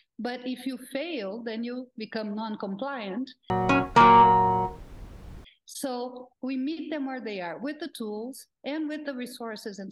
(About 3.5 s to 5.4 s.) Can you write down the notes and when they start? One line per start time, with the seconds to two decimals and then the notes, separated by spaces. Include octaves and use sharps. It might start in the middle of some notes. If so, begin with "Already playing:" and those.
Already playing: A#2 F#3
3.69 C#4
3.96 A#2 F#3 A#3